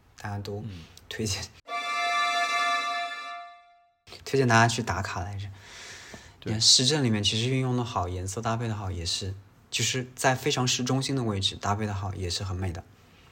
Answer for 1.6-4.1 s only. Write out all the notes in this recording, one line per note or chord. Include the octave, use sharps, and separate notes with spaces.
F5 D6 E6 A6